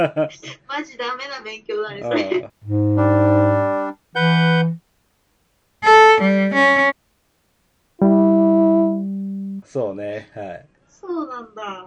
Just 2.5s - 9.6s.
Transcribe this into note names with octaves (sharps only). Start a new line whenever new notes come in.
G#2
G3 D4
E3 B4 F#5 G6
A4
G3
C#4
G3 E4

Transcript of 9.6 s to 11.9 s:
そうね、はい。そうなんだ。